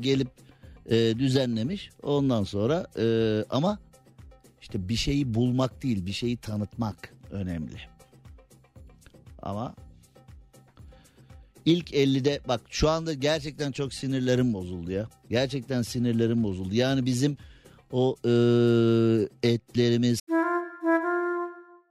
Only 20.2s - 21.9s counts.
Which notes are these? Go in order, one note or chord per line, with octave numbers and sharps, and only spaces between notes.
E4
F4
E4
F4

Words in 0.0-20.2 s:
gelip e, düzenlemiş ondan sonra e, ama işte bir şeyi bulmak değil bir şeyi tanıtmak önemli. Ama ilk 50'de bak şu anda gerçekten çok sinirlerim bozuldu ya. Gerçekten sinirlerim bozuldu. Yani bizim o e, etlerimiz,